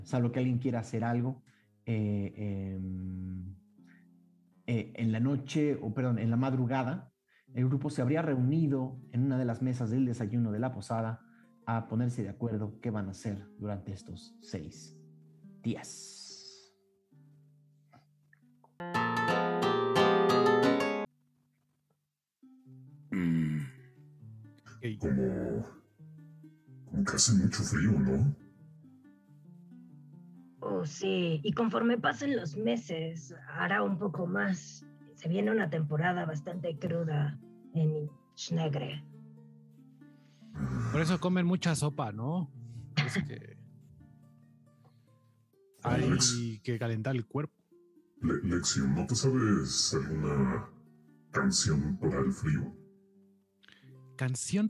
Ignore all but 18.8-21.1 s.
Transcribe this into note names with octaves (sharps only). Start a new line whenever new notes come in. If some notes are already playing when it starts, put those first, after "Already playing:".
Already playing: F3
A#2 A4
A4
F3 G#3 B3
A#2 G4
F3 G#3 B3 G4
B2 G#4
A4
G#3 C#4 B4
C#5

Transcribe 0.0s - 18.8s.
salvo que alguien quiera hacer algo, eh, em, eh, en la noche, o perdón, en la madrugada, el grupo se habría reunido en una de las mesas del desayuno de la posada a ponerse de acuerdo qué van a hacer durante estos seis días.